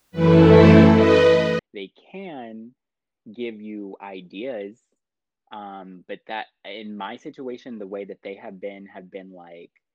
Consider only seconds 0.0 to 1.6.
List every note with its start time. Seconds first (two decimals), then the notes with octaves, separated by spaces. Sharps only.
0.12 F#2 E3 A3 E4 B4
0.52 A4 C5
0.93 B4 D#5